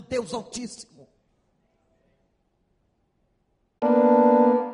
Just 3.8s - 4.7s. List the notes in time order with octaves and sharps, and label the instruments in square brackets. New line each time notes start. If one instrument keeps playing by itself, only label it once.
[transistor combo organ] A#3 B3 [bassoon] D4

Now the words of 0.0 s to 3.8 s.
Deus Altíssimo.